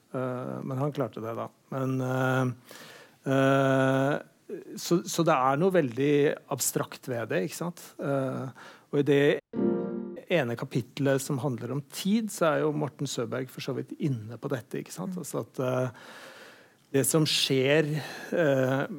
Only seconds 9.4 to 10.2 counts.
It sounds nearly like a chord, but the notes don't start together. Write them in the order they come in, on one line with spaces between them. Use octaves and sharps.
A#3 F3 G3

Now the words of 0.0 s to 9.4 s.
men han klarte det, da. Men så, så, det er noe veldig abstrakt ved det. ikke sant? Og I det